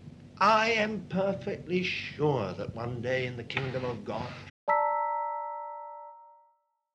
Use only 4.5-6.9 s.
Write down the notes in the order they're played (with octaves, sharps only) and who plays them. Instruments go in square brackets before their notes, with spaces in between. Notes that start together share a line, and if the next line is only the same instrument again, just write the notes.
[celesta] D5 A5 A#5 E6 B6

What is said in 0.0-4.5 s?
I am perfectly sure that one day in the kingdom of God,